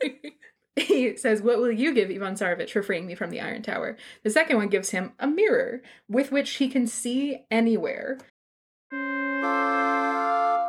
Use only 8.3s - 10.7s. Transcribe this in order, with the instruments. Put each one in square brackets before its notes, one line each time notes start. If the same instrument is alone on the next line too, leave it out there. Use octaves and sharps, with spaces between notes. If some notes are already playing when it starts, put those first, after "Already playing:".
[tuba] C#4 [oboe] C5
[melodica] F4 A4 D6
[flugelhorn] F5